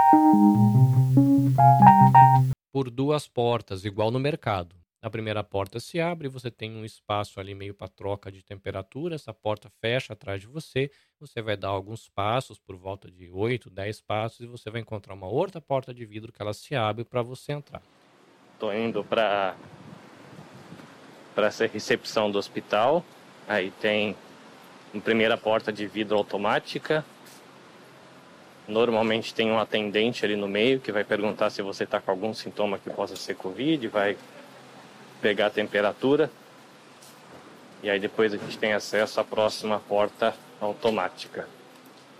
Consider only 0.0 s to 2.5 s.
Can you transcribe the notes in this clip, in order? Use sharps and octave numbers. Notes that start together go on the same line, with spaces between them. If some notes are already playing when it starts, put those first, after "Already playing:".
Already playing: G5 A#5
D#4
G#3
A#2
C3
C3
C#4
C3
C3 F5 G#5
G3 G#5
G5 A#5
C3
G5 A#5
C3